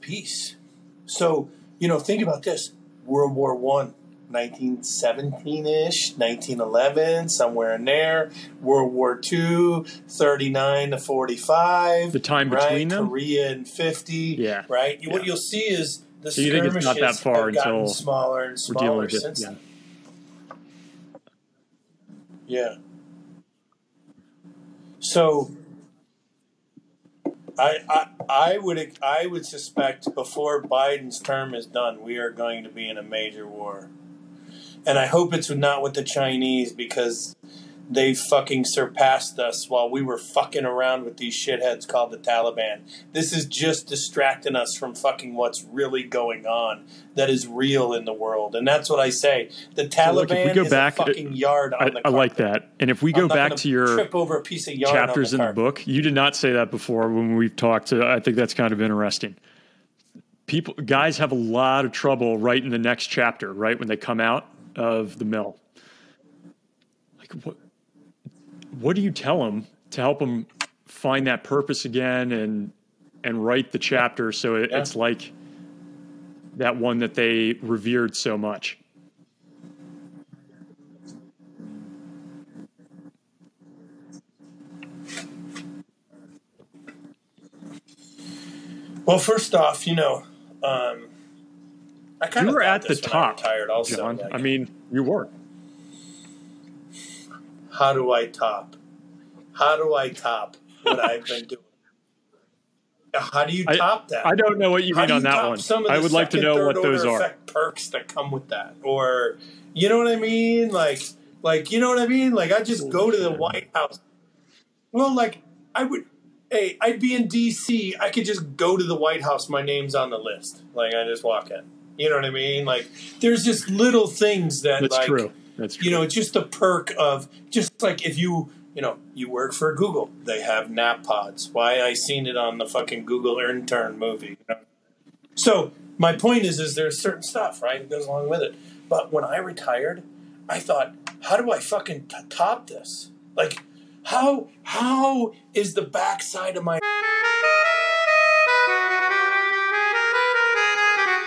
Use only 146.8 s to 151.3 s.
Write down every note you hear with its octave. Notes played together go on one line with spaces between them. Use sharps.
G#4
A4
A#4
D#5
E5
D#5
B4
F#4
F#4
F#4
G4
G4
G4
G#4
A#4
B4
A#4
G#4
G#4
G4
F#4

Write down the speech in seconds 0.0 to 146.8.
peace. So you know, think about this: World War One, 1917-ish, 1911, somewhere in there. World War II, 39 to 45. The time right? between them? Korea and 50. Yeah. Right? Yeah. What you'll see is the So you think it's not that skirmishes far have gotten until smaller and smaller with it. since Yeah. Yeah. So I, I I would I would suspect before Biden's term is done, we are going to be in a major war, and I hope it's not with the Chinese because they fucking surpassed us while we were fucking around with these shitheads called the Taliban. This is just distracting us from fucking what's really going on that is real in the world, and that's what I say. The So, look, if we Taliban go is back- a fucking yard on I, the I like that. And if we go back gonna your trip over a piece of yarn chapters on in the the book, you did not say that before when we've talked. Uh, I think that's kind of interesting. People, guys have a lot of trouble writing the next chapter, right when they come out of the mill. Like what? What do you tell them to help them find that purpose again and and write the chapter so it, Yeah. it's like that one that they revered so much? Well, first off, you know, um, I kind You of were at the I top, retired also. John. like, I mean, you were. how do I top? How do I top what I've been doing? How do you I- top that? I don't know what you How mean do on you that one. Some of I would like to know what those are. perks that come with that, or you know what I mean? Like, like you know what I mean? Like I just go to the White House. Well, like I would. Hey, I'd be in D.C. I could just go to the White House. My name's on the list. Like I just walk in. You know what I mean? Like there's just little things that That's like true. That's true. you know, it's just a perk of just like if you, you know, you work for Google, they have nap pods. Why I seen it on the fucking Google intern movie. You know? So my point is, is there's certain stuff right that goes along with it. But when I retired, I thought, how do I fucking t- top this? Like, how how is the backside of my